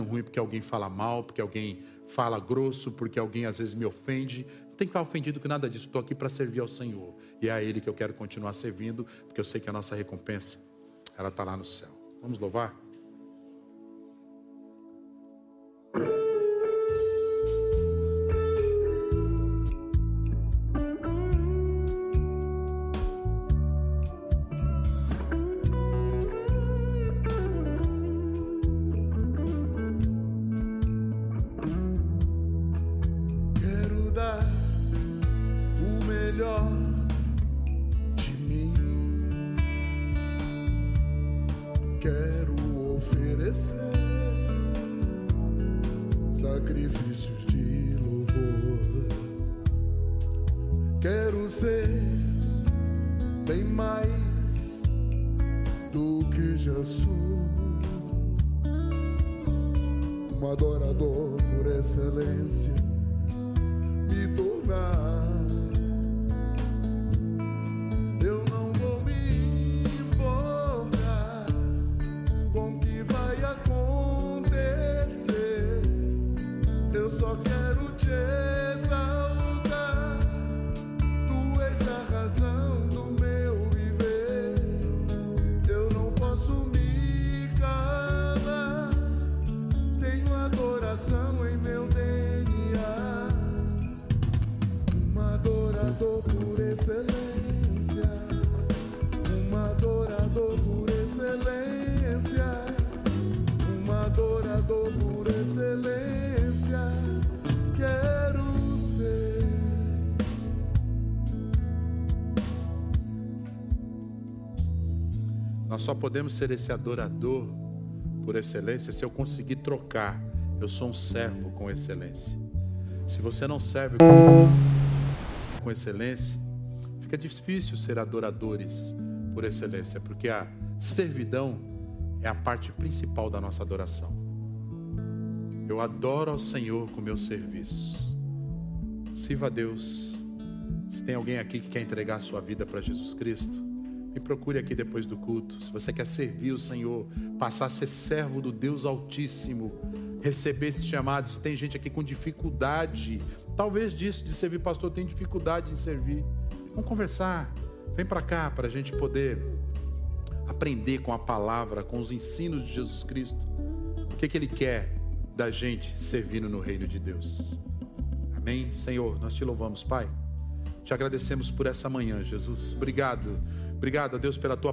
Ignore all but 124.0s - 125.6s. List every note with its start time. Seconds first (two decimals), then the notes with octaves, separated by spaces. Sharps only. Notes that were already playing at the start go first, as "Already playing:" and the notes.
Already playing: E3
124.09 C#3
124.27 C#3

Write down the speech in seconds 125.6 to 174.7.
com excelência, fica difícil ser adoradores por excelência, porque a servidão é a parte principal da nossa adoração. Eu adoro ao Senhor com meu serviço. Sirva a Deus. Se tem alguém aqui que quer entregar a sua vida para Jesus Cristo, me procure aqui depois do culto. Se você quer servir o Senhor, passar a ser servo do Deus Altíssimo, receber esses chamados. Tem gente aqui com dificuldade, talvez disso, de servir pastor, tem dificuldade de servir. Vamos conversar. Vem para cá para a gente poder aprender com a palavra, com os ensinos de Jesus Cristo. O que, que Ele quer da gente servindo no reino de Deus. Amém? Senhor, nós te louvamos, Pai. Te agradecemos por essa manhã, Jesus. Obrigado. Obrigado, ó Deus, pela tua